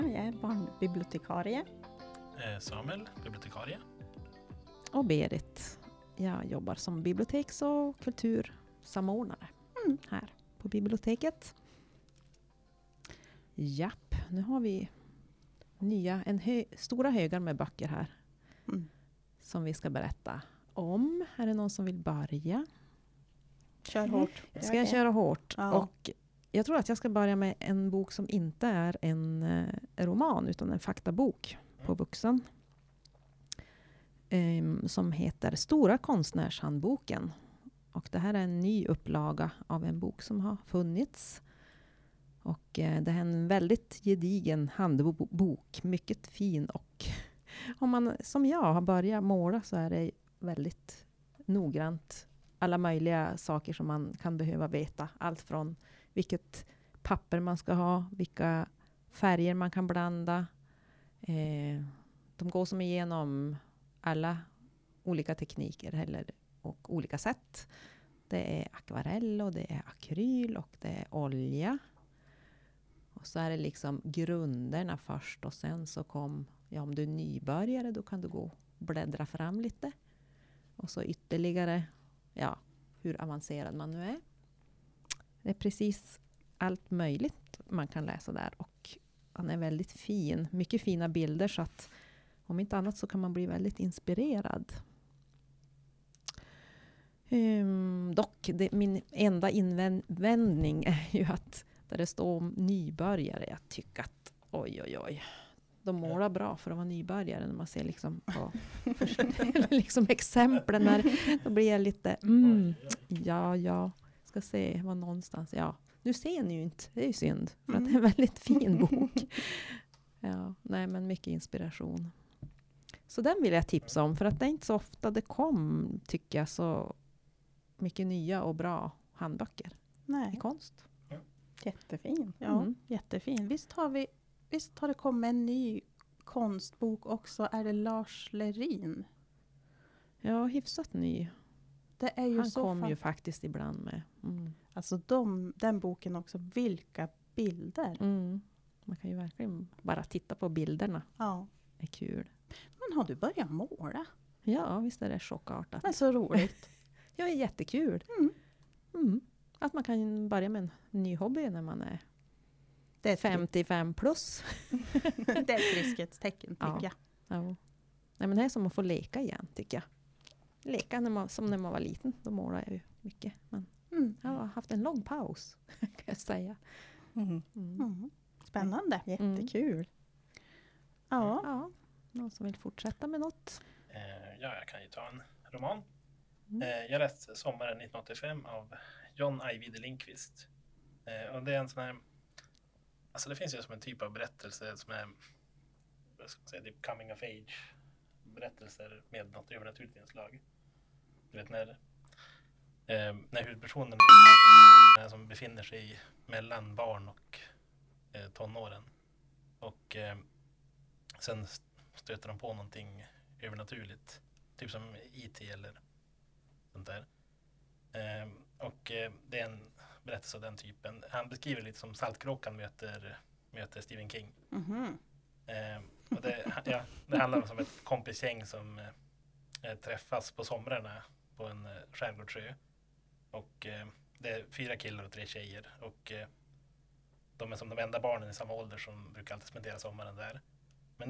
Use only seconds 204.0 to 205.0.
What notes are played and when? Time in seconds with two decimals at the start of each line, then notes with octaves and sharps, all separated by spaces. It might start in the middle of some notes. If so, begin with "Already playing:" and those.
Already playing: C#6
204.09 E6
204.26 B6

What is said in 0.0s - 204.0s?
jag är barnbibliotekarie. Eh, Samuel, bibliotekarie. Och Berit. Jag jobbar som biblioteks och kultursamordnare Mm. här på biblioteket. Japp, nu har vi nya, en hö, stora högar med böcker här Mm. som vi ska berätta om. Är det någon som vill börja? Kör hårt. Ska jag köra hårt? Ja. Och jag tror att jag ska börja med en bok som inte är en eh, roman utan en faktabok på vuxen. Ehm, som heter Stora konstnärshandboken. Och det här är en ny upplaga av en bok som har funnits. Och eh, det är en väldigt gedigen handbok, mycket fin och om man som jag har börjat måla så är det väldigt noggrant. Alla möjliga saker som man kan behöva veta. Allt från vilket papper man ska ha, vilka färger man kan blanda. Eh, de går som igenom alla olika tekniker heller, och olika sätt. Det är akvarell och det är akryl och det är olja. Och så är det liksom grunderna först och sen så kom, ja om du är nybörjare då kan du gå och bläddra fram lite. Och så ytterligare, ja hur avancerad man nu är. Det är precis allt möjligt man kan läsa där och han är väldigt fin. Mycket fina bilder så att om inte annat så kan man bli väldigt inspirerad. Um, dock, det, min enda invändning är ju att där det står om nybörjare, jag tycker att oj oj oj. De målar bra för att vara nybörjare när man ser liksom på liksom exemplen. När, då blir jag lite, mm, ja ja, ska se var någonstans, ja. Nu ser ni ju inte, det är ju synd. För att det är en väldigt fin bok. Ja, nej men mycket inspiration. Så den vill jag tipsa om, för att det är inte så ofta det kom, tycker jag, så mycket nya och bra handböcker i Nej, konst. Jättefin. ja, Mm. jättefin. Visst har, vi, visst har det kommit en ny konstbok också? Är det Lars Lerin? Ja, hyfsat ny. Det är ju Han så kom fan- ju faktiskt ibland med. Mm. Alltså de, den boken också, vilka bilder! Mm. Man kan ju verkligen bara titta på bilderna. Ja. Det är kul. Men har du börjat måla? Ja, visst är det chockartat. Men så roligt. Ja, det är jättekul. Mm. Mm. Att man kan börja med en ny hobby när man är Det är ett 55 plus. Det är ett friskhetstecken tycker Ja. jag. Ja. Nej, men det är som att få leka igen, tycker jag. Leka när man, som när man var liten. Då målade jag ju mycket. Men Mm. jag har haft en lång paus, kan jag säga. Mm. Mm. Mm. Spännande. Jättekul. Ja. Ja, någon som vill fortsätta med något? Eh, ja, jag kan ju ta en roman. Mm. Eh, jag läste Sommaren 1985 av John Ajvide Lindqvist. Eh, och det är en sån här... Alltså det finns ju som en typ av berättelse som är... Vad ska man säga? Typ coming of age. Berättelser med något övernaturligt inslag. Du vet när... Eh, när huvudpersonen